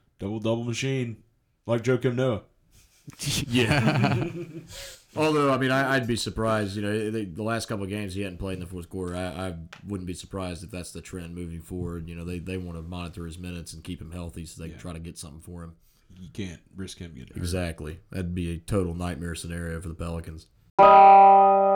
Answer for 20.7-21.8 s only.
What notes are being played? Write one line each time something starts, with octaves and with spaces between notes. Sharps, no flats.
G3 D#5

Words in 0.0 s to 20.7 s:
Double double machine, like Joakim Noah. Yeah. Although, I mean, I, I'd be surprised. You know, the, the last couple of games he hadn't played in the fourth quarter. I, I wouldn't be surprised if that's the trend moving forward. You know, they, they want to monitor his minutes and keep him healthy so they can try to get something for him. You can't risk him getting hurt. Exactly. That'd be a total nightmare scenario for the Pelicans.